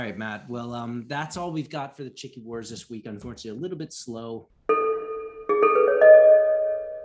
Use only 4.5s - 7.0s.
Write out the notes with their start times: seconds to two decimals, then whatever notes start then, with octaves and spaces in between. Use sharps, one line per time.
4.69 A4
5.49 G#4
5.63 A4
5.75 B4
5.88 C#5
6.01 D#5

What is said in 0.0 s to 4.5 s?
right, Matt. Well, um, that's all we've got for the Chicky Wars this week. Unfortunately, a little bit slow,